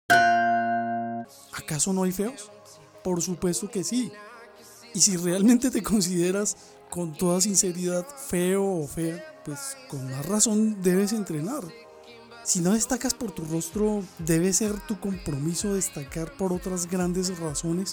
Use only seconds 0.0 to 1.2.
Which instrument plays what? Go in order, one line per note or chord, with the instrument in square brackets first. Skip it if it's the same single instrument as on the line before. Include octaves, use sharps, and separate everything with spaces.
[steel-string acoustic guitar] A#2 F5 [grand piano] F#6 G6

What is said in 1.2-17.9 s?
¿acaso no hay feos? Por supuesto que sí. Y si realmente te consideras con toda sinceridad feo o fea, pues con más razón debes entrenar. Si no destacas por tu rostro, debe ser tu compromiso destacar por otras grandes razones